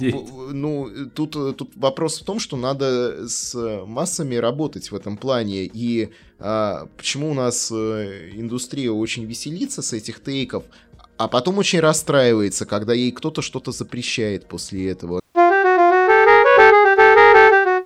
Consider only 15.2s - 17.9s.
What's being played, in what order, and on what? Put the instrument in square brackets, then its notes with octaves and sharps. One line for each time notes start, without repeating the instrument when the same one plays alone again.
[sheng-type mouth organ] F4
G4
F#4
F4
F#4
G4 A4
G#4 A#4
B4 C#5
G4 A4
G#4
G4
G4 A4
G#4 A#4
G4 A4
G4
F#4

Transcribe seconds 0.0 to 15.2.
Ну, тут, тут вопрос в том, что надо с массами работать в этом плане. И а, почему у нас индустрия очень веселится с этих тейков, а потом очень расстраивается, когда ей кто-то что-то запрещает после этого.